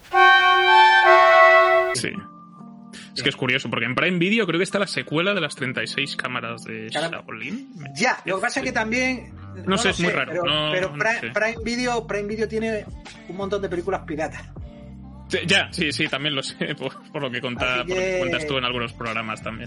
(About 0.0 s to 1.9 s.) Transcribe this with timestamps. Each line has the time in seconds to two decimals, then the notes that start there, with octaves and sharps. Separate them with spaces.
0.13 F#4 G5
0.68 A5
1.05 F#4 E5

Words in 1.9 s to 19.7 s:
Sí. Es que es curioso, porque en Prime Video creo que está la secuela de las 36 cámaras de. Shaolin. Ya, lo que pasa es que también. No sé, es muy raro, Pero, no- pero no Prime, sé. Prime Video, Prime Video tiene un montón de películas piratas. Sí, ya, sí, sí, también lo sé, por, por lo que, por lo que cuentas tú en algunos programas también.